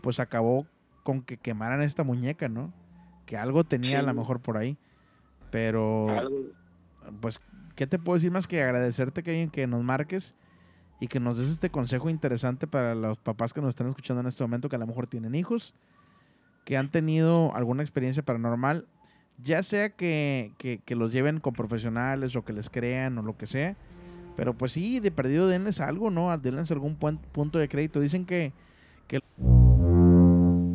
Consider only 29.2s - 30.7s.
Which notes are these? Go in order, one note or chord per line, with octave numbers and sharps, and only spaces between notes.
B1
F2